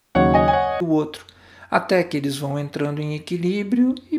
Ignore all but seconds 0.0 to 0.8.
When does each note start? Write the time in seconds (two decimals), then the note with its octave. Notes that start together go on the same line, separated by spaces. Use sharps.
0.15 D#2 C#3 F#3 D#4 C#5 F#5
0.34 D#5 G#5
0.48 G#5
0.53 C#5 F#5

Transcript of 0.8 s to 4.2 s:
o outro, até que eles vão entrando em equilíbrio e